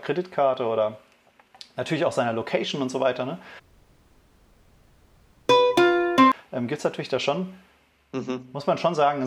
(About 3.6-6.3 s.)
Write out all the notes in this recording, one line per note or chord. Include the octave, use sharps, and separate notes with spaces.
B4
F4
C4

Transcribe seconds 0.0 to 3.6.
Kreditkarte oder natürlich auch seiner Location und so weiter, ne?